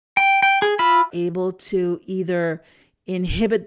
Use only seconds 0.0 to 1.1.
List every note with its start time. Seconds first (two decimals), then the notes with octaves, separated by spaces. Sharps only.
0.17 G5
0.42 G5
0.62 G#4
0.79 F4 E5 B5